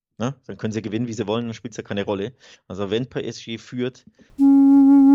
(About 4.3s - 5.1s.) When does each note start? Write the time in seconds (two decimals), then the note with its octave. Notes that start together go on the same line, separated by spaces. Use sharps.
4.39 C#4